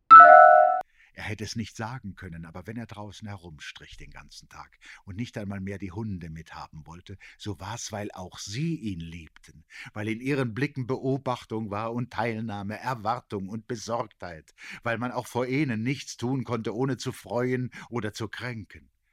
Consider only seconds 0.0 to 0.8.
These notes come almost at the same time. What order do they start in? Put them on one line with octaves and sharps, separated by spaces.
E6 F#6 F5 D#5 F#5